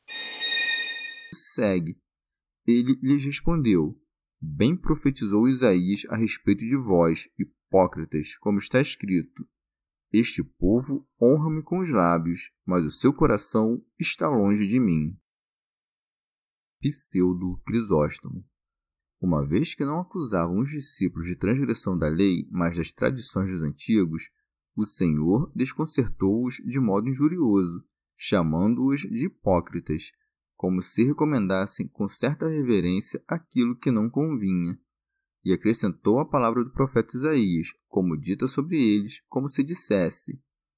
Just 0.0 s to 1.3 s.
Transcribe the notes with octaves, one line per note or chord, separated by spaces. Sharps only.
A#6 D#7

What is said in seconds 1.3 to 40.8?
se segue ele lhes respondeu: Bem profetizou Isaías a respeito de vós, hipócritas, como está escrito: Este povo honra-me com os lábios, mas o seu coração está longe de mim. Pseudo Crisóstomo uma vez que não acusavam os discípulos de transgressão da lei, mas das tradições dos antigos, o Senhor desconcertou-os de modo injurioso, chamando-os de hipócritas, como se recomendassem com certa reverência aquilo que não convinha. E acrescentou a palavra do profeta Isaías, como dita sobre eles, como se dissesse: